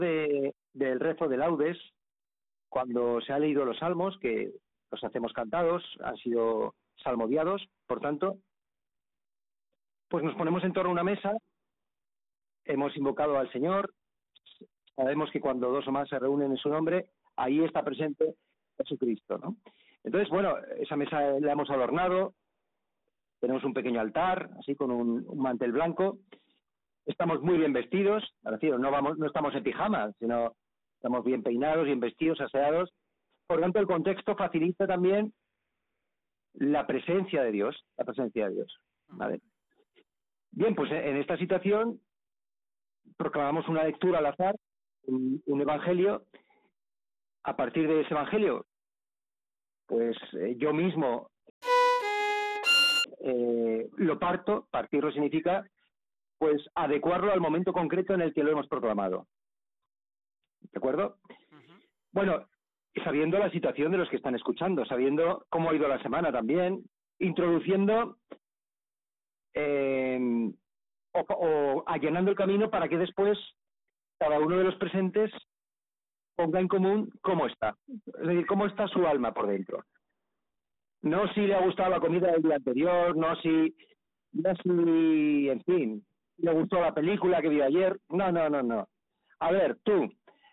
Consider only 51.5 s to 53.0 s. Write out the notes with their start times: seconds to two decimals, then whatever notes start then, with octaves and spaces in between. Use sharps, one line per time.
51.64 B4
52.03 G#4
52.64 F6